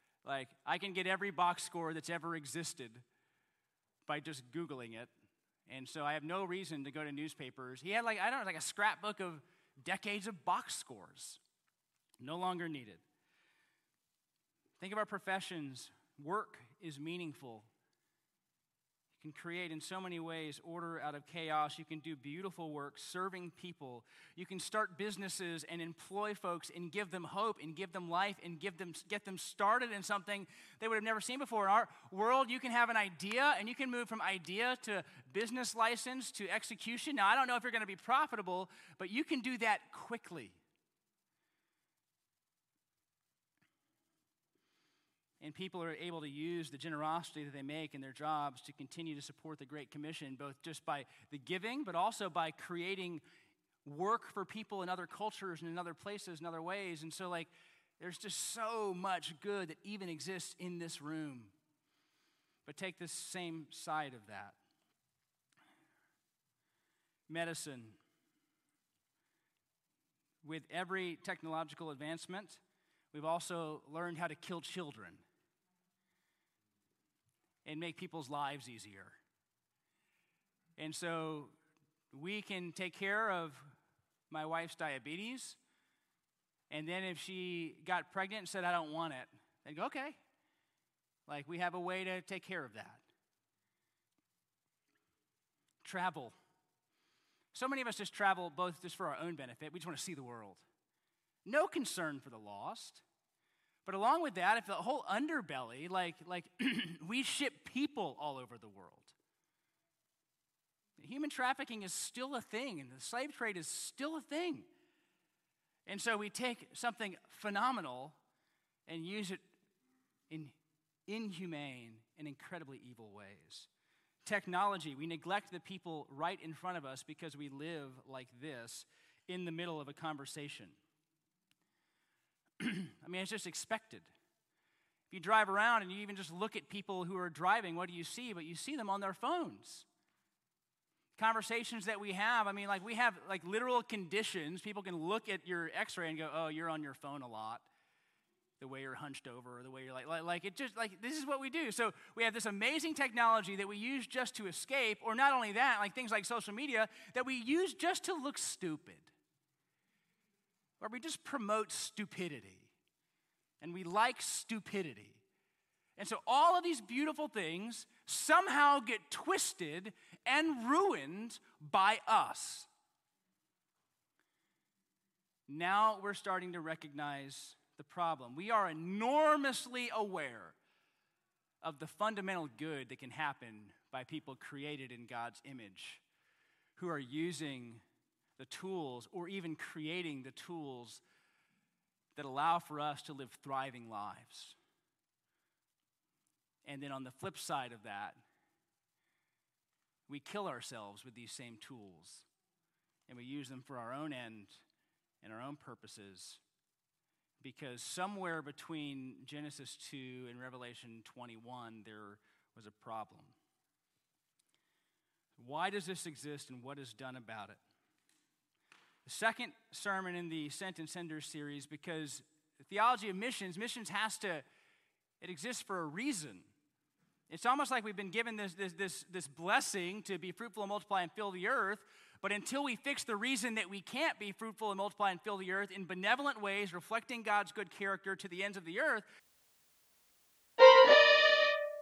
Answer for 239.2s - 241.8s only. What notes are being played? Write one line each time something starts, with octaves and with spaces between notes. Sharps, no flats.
A#4 C5 B5
D5 D#5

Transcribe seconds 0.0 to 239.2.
Like I can get every box score that's ever existed by just googling it." And so I have no reason to go to newspapers. He had like I don't know, like a scrapbook of decades of box scores. No longer needed. Think of our professions. Work is meaningful can create in so many ways order out of chaos. You can do beautiful work serving people. You can start businesses and employ folks and give them hope and give them life and give them, get them started in something they would have never seen before. In our world, you can have an idea and you can move from idea to business license to execution. Now, I don't know if you're going to be profitable, but you can do that quickly. And people are able to use the generosity that they make in their jobs to continue to support the Great Commission, both just by the giving, but also by creating work for people in other cultures and in other places and other ways. And so, like, there's just so much good that even exists in this room. But take this same side of that medicine. With every technological advancement, we've also learned how to kill children and make people's lives easier. And so we can take care of my wife's diabetes. And then if she got pregnant and said, I don't want it, then go, okay. Like we have a way to take care of that. Travel. So many of us just travel both just for our own benefit. We just want to see the world. No concern for the lost. But along with that, if the whole underbelly, like, like we ship people all over the world. Human trafficking is still a thing, and the slave trade is still a thing. And so we take something phenomenal and use it in inhumane and incredibly evil ways. Technology, we neglect the people right in front of us because we live like this in the middle of a conversation. I mean, it's just expected. If you drive around and you even just look at people who are driving, what do you see? But you see them on their phones. Conversations that we have, I mean, like we have like literal conditions. People can look at your x ray and go, oh, you're on your phone a lot. The way you're hunched over, or the way you're like, like, like, it just like this is what we do. So we have this amazing technology that we use just to escape, or not only that, like things like social media that we use just to look stupid where we just promote stupidity and we like stupidity. And so all of these beautiful things somehow get twisted and ruined by us. Now we're starting to recognize the problem. We are enormously aware of the fundamental good that can happen by people created in God's image who are using the tools or even creating the tools that allow for us to live thriving lives. And then on the flip side of that, we kill ourselves with these same tools and we use them for our own end and our own purposes because somewhere between Genesis 2 and Revelation 21, there was a problem. Why does this exist and what is done about it? Second sermon in the Sent and Senders series because the theology of missions, missions has to, it exists for a reason. It's almost like we've been given this, this, this, this blessing to be fruitful and multiply and fill the earth, but until we fix the reason that we can't be fruitful and multiply and fill the earth in benevolent ways, reflecting God's good character to the ends of the earth,